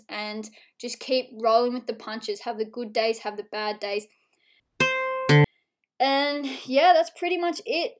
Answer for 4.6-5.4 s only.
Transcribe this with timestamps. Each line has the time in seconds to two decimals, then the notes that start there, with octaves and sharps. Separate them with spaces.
4.80 C5
5.29 D3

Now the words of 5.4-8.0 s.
And yeah, that's pretty much it.